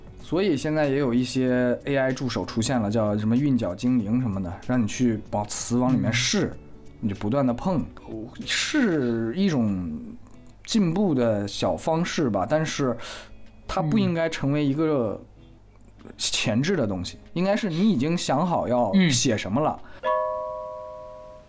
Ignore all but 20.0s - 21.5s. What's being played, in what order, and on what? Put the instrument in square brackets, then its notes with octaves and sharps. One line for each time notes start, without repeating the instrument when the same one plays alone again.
[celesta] C5 D#5 B5 C#6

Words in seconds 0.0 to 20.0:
所以现在也有一些 AI 助手出现了，叫什么韵脚精灵什么的，让你去把词往里面试，你就不断的碰，是一种进步的小方式吧。但是它不应该成为一个。前置的东西应该是你已经想好要写什么了，